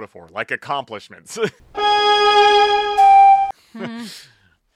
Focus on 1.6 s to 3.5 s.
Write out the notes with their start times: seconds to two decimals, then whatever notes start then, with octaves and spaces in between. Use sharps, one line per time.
1.77 G#4 G#5
2.98 G5